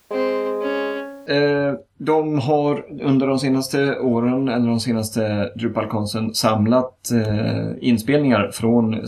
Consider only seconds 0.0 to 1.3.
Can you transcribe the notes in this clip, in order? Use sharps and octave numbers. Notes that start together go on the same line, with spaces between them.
G#3 C4
C#4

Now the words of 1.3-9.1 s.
Eh, de har under de senaste åren, eller de senaste Drupalkonsen, samlat eh, inspelningar från